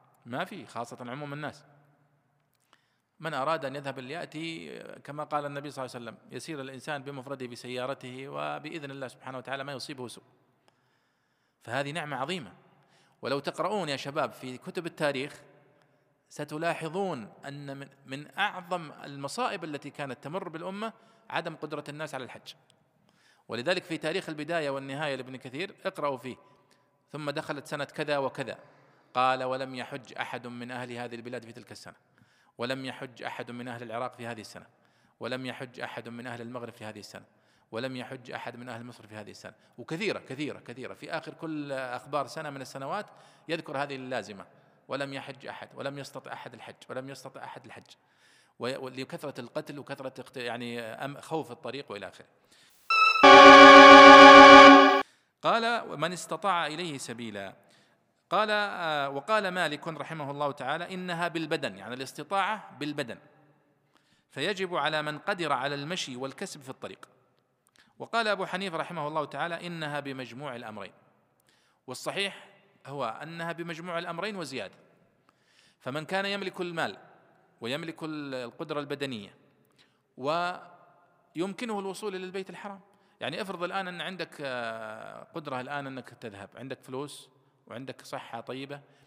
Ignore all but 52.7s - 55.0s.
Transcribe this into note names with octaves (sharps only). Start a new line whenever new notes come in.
E6
C#4 G4 D5 F#5 G#5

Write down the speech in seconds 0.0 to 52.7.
ما في خاصة عموم الناس. من أراد أن يذهب ليأتي كما قال النبي صلى الله عليه وسلم يسير الإنسان بمفرده بسيارته وبإذن الله سبحانه وتعالى ما يصيبه سوء. فهذه نعمة عظيمة. ولو تقرؤون يا شباب في كتب التاريخ ستلاحظون أن من, أعظم المصائب التي كانت تمر بالأمة عدم قدرة الناس على الحج. ولذلك في تاريخ البداية والنهاية لابن كثير اقرأوا فيه. ثم دخلت سنة كذا وكذا. قال ولم يحج أحد من أهل هذه البلاد في تلك السنة. ولم يحج أحد من أهل العراق في هذه السنة. ولم يحج أحد من أهل المغرب في هذه السنة. ولم يحج أحد من أهل مصر في هذه السنة. وكثيرة كثيرة كثيرة. في آخر كل أخبار سنة من السنوات يذكر هذه اللازمة. ولم يحج أحد ولم يستطع أحد الحج ولم يستطع أحد الحج. ولكثرة القتل وكثرة يعني خوف الطريق وإلى آخره.